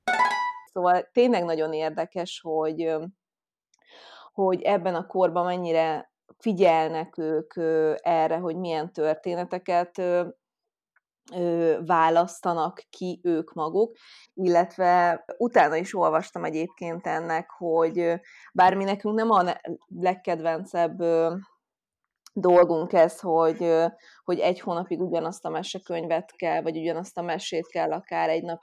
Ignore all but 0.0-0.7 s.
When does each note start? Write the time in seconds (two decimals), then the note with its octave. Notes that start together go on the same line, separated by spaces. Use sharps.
0.08 F#5
0.13 A5
0.19 B5
0.25 G#5
0.31 B5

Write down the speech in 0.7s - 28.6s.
Szóval tényleg nagyon érdekes, hogy, hogy ebben a korban mennyire figyelnek ők erre, hogy milyen történeteket választanak ki ők maguk, illetve utána is olvastam egyébként ennek, hogy bár mi nekünk nem a legkedvencebb dolgunk ez, hogy, hogy egy hónapig ugyanazt a mesekönyvet kell, vagy ugyanazt a mesét kell akár egy nap